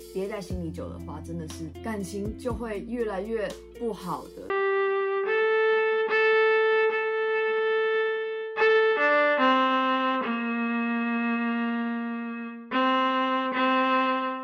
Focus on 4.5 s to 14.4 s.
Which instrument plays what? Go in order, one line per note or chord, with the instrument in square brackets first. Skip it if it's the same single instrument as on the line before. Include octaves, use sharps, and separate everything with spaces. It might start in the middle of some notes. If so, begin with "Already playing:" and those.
Already playing: [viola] G4
A4
A4
A4
A4
D4
C4
A#3
C4
C4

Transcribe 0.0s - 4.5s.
憋在心里久的话，真的是感情就会越来越不好的。